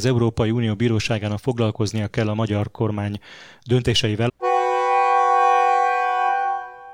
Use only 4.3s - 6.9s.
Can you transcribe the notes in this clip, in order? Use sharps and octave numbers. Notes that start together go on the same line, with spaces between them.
F#4 B4 G5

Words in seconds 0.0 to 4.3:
Európai Unió bíróságának foglalkoznia kell a magyar kormány döntéseivel,